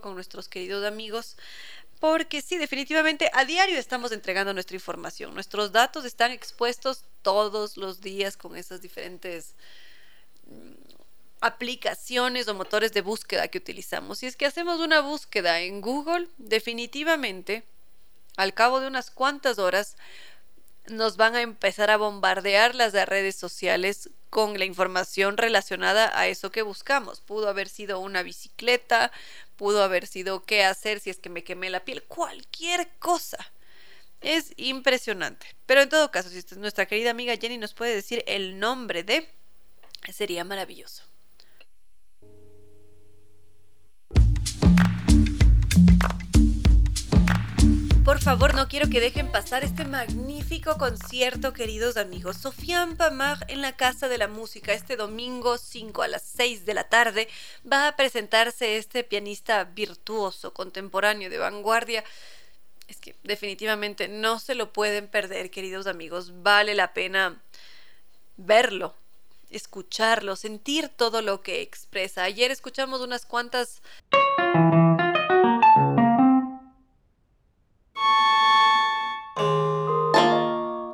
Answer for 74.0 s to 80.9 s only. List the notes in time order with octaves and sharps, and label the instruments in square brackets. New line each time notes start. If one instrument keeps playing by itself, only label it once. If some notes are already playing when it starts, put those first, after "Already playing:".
[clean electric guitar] C#5
F4
E3
E3
F4
D#5
F#4
A#3
A5
C#2
A#3
C4
[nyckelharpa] A5 C#6
[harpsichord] D#2 G#3 [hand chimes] C6 D6
[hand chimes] A#4 C6 D#6
[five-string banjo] A#3 F4 A5
[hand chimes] D#5 C#6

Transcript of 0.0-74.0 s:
con nuestros queridos amigos. Porque sí, definitivamente a diario estamos entregando nuestra información. Nuestros datos están expuestos todos los días con esas diferentes mm, aplicaciones o motores de búsqueda que utilizamos. Si es que hacemos una búsqueda en Google, definitivamente al cabo de unas cuantas horas nos van a empezar a bombardear las redes sociales con la información relacionada a eso que buscamos. Pudo haber sido una bicicleta, pudo haber sido qué hacer si es que me quemé la piel, cualquier cosa. Es impresionante. Pero en todo caso, si nuestra querida amiga Jenny nos puede decir el nombre de, sería maravilloso. Por favor, no quiero que dejen pasar este magnífico concierto, queridos amigos. Sofian Pamar en la Casa de la Música este domingo 5 a las 6 de la tarde va a presentarse este pianista virtuoso, contemporáneo, de vanguardia. Es que definitivamente no se lo pueden perder, queridos amigos. Vale la pena verlo, escucharlo, sentir todo lo que expresa. Ayer escuchamos unas cuantas,